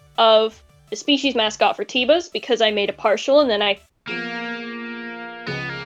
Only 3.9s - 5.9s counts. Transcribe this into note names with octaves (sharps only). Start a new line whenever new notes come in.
F3 A#3 B3 F4 G#4
C#2 C#3 F3 G#3 B3
A#3